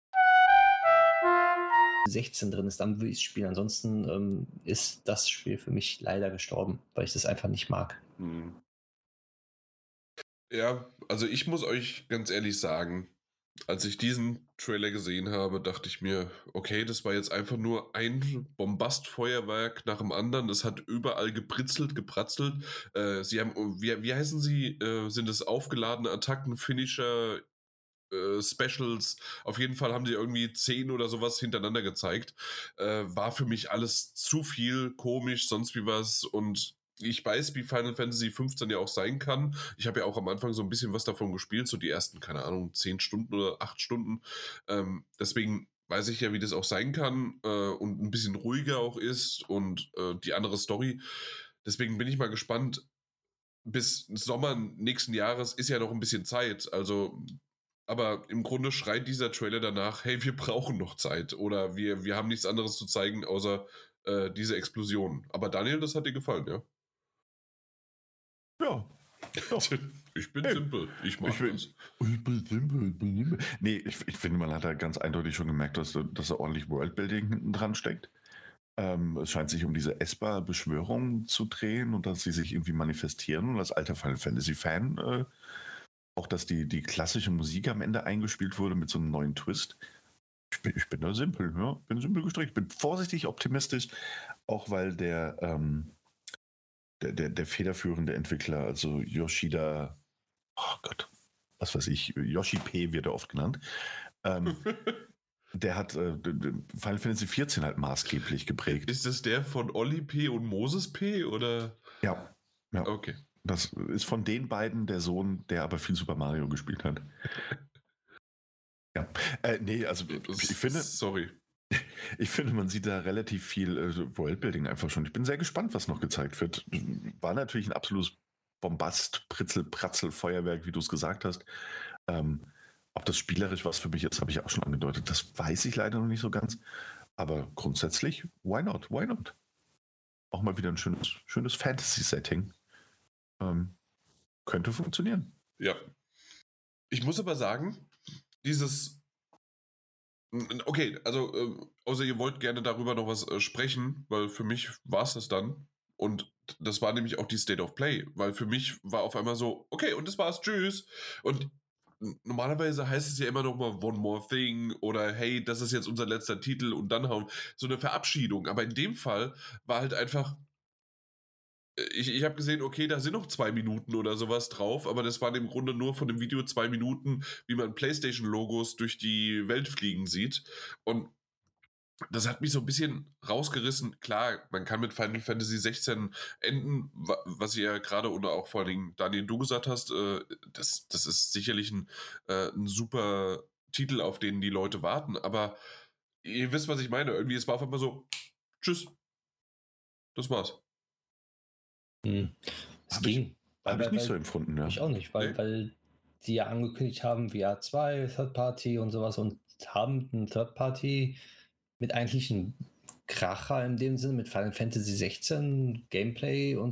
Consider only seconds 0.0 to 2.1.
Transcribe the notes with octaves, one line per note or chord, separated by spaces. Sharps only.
F#5
G5
E5
F4
A#5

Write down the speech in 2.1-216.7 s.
16 drin ist. Dann würde ich es spielen. Ansonsten ähm, ist das Spiel für mich leider gestorben, weil ich das einfach nicht mag. Hm. Ja, also ich muss euch ganz ehrlich sagen, als ich diesen Trailer gesehen habe, dachte ich mir, okay, das war jetzt einfach nur ein Bombastfeuerwerk nach dem anderen. Es hat überall gepritzelt, gepratzelt. Äh, sie haben, wie, wie heißen sie? Äh, sind es aufgeladene Attacken, Finisher, äh, Specials? Auf jeden Fall haben sie irgendwie zehn oder sowas hintereinander gezeigt. Äh, war für mich alles zu viel, komisch, sonst wie was und ich weiß, wie Final Fantasy 15 ja auch sein kann. Ich habe ja auch am Anfang so ein bisschen was davon gespielt, so die ersten, keine Ahnung, zehn Stunden oder acht Stunden. Ähm, deswegen weiß ich ja, wie das auch sein kann äh, und ein bisschen ruhiger auch ist und äh, die andere Story. Deswegen bin ich mal gespannt. Bis Sommer nächsten Jahres ist ja noch ein bisschen Zeit. Also, aber im Grunde schreit dieser Trailer danach, hey, wir brauchen noch Zeit oder wir, wir haben nichts anderes zu zeigen, außer äh, diese Explosion. Aber Daniel, das hat dir gefallen, ja? Ja. Ich bin hey, simpel. Ich mag ich bin, das. Ich bin simpel. Ich bin simpel. Nee, ich, ich finde, man hat da ganz eindeutig schon gemerkt, dass, dass da ordentlich Worldbuilding hinten dran steckt. Ähm, es scheint sich um diese Esper-Beschwörung zu drehen und dass sie sich irgendwie manifestieren. Und als alter Final Fantasy-Fan äh, auch, dass die, die klassische Musik am Ende eingespielt wurde mit so einem neuen Twist. Ich bin, ich bin da simpel, ja. Bin simpel gestrickt. Bin vorsichtig optimistisch, auch weil der. Ähm, der, der, der federführende Entwickler, also Yoshida, oh Gott, was weiß ich, Yoshi P wird er oft genannt. Ähm, der hat äh, Final Fantasy XIV halt maßgeblich geprägt. Ist das der von Olli P und Moses P oder? Ja, ja. Okay. Das ist von den beiden der Sohn, der aber viel Super Mario gespielt hat. ja. Äh, nee, also ich finde. Sorry. Ich finde, man sieht da relativ viel äh, Worldbuilding einfach schon. Ich bin sehr gespannt, was noch gezeigt wird. War natürlich ein absolutes Bombast, Pritzel, Pratzel, Feuerwerk, wie du es gesagt hast. Ähm, ob das spielerisch was für mich ist, habe ich auch schon angedeutet. Das weiß ich leider noch nicht so ganz. Aber grundsätzlich, why not? Why not? Auch mal wieder ein schönes, schönes Fantasy-Setting. Ähm, könnte funktionieren. Ja. Ich muss aber sagen, dieses Okay, also äh, außer ihr wollt gerne darüber noch was äh, sprechen, weil für mich war es das dann. Und das war nämlich auch die State of Play, weil für mich war auf einmal so, okay, und das war's, tschüss. Und normalerweise heißt es ja immer noch mal One More Thing oder hey, das ist jetzt unser letzter Titel und dann hauen. So eine Verabschiedung. Aber in dem Fall war halt einfach, ich, ich habe gesehen, okay, da sind noch zwei Minuten oder sowas drauf, aber das waren im Grunde nur von dem Video zwei Minuten, wie man PlayStation-Logos durch die Welt fliegen sieht. Und das hat mich so ein bisschen rausgerissen. Klar, man kann mit Final Fantasy 16 enden, was ihr ja gerade oder auch vor allen Dingen Daniel, du gesagt hast, äh, das, das ist sicherlich ein, äh, ein super Titel, auf den die Leute warten, aber ihr wisst, was ich meine. Irgendwie, es war auf einmal so, tschüss. Das war's. Hm. Es Hab ging. Habe ich nicht so empfunden, ja. Ich auch nicht, weil, nee. weil die ja angekündigt haben, VR 2, Third Party und sowas und haben ein Third Party mit eigentlich einem Kracher in dem Sinne, mit Final Fantasy 16, Gameplay und